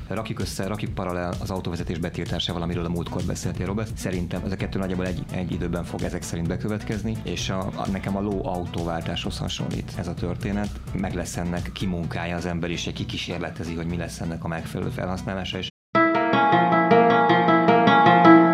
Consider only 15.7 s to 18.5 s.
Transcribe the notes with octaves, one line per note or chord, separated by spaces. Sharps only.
E4
A#3
C#4
F3
E4
A#3
C#4
F3
E4
A#3
C#4
F3
E4